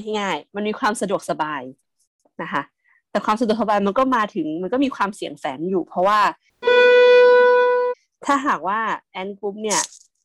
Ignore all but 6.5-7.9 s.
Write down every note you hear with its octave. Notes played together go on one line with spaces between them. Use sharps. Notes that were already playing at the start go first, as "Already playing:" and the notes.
B4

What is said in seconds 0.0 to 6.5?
ง่ายๆมันมีความสะดวกสบายนะคะแต่ความสะดวกสบายมันก็มาถึงมันก็มีความเสี่ยงแฝงอยู่ เพราะว่า